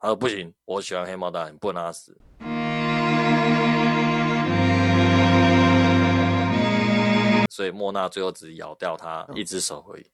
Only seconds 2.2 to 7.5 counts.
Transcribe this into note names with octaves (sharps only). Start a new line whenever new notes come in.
D#3 A#3 F4
G2 F3 C4 F4 A#4
A#2 G#3 D#4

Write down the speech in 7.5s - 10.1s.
所以莫娜最后只咬掉他一只手而已。